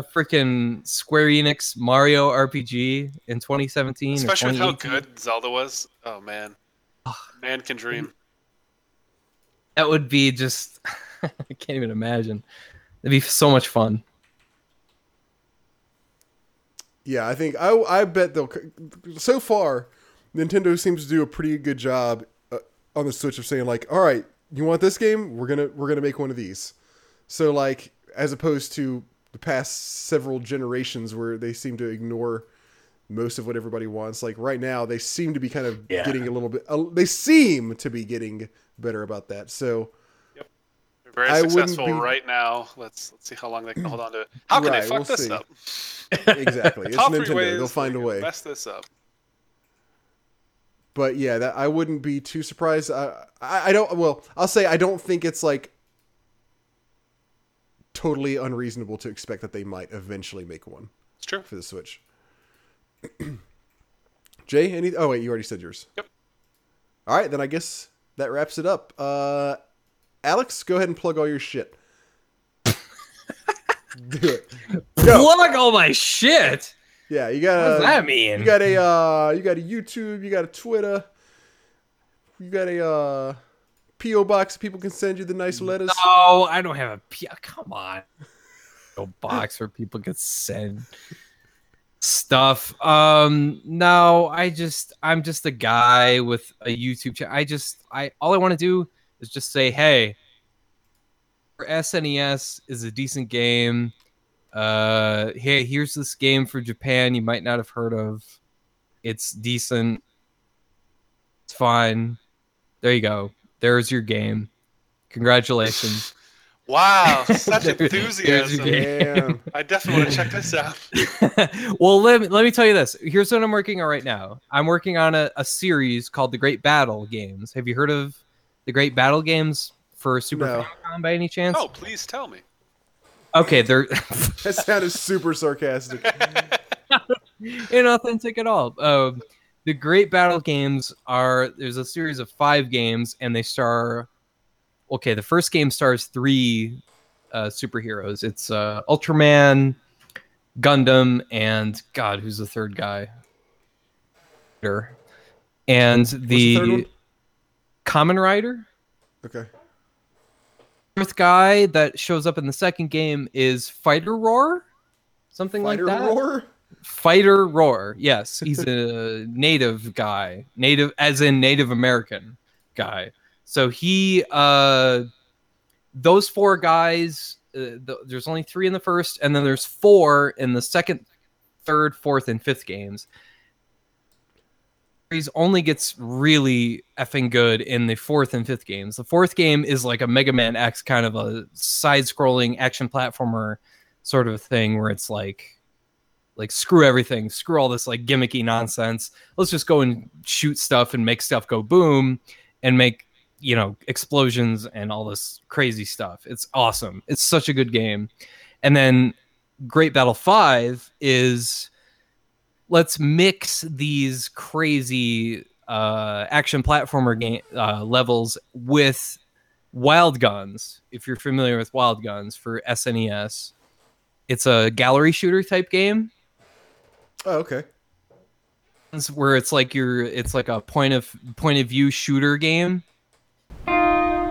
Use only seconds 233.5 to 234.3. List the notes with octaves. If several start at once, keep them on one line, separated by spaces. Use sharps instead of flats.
D#4 F4